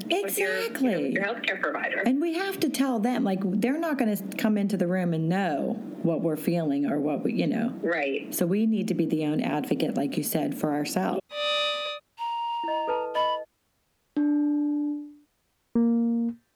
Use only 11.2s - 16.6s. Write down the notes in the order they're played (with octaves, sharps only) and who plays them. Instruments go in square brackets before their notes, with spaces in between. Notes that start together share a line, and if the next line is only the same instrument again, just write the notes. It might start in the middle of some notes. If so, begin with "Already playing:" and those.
[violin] D5 D#6
[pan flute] A#5
[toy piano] E4 D#5
A4 B4 A5
[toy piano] D#5 [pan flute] B5
[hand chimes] D4
[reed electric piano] A#3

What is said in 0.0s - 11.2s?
Exactly. Your, you know, your healthcare provider. And we have to tell them, like, they're not going to come into the room and know what we're feeling or what we, you know. Right. So we need to be the own advocate, like you said, for ourselves.